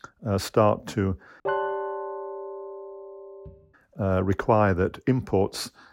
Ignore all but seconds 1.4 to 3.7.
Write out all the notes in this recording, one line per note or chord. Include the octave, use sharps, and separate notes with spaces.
G4 C#5 D5 A5 C6 F#6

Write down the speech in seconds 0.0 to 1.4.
uh, start to